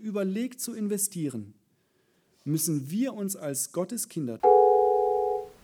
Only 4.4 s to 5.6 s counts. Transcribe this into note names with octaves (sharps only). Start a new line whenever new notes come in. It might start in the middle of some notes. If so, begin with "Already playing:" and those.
G#4 A4 B4 F#5 G#5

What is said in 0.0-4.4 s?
überlegt zu investieren, müssen wir uns als Gottes Kinder